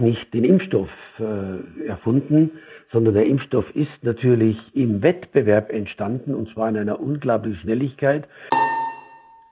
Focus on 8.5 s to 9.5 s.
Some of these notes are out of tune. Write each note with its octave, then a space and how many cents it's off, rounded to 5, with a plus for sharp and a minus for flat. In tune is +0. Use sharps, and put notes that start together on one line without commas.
A#5 -45